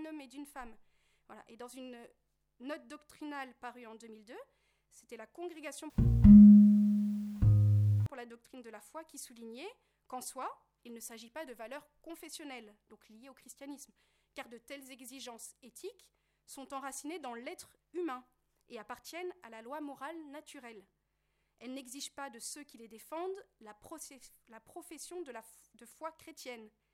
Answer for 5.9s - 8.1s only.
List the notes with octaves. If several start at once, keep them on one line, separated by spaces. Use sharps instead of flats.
A#1
G#3
G#2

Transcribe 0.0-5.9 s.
homme et d'une femme. Et dans une note doctrinale parue en 2002, c'était la Congrégation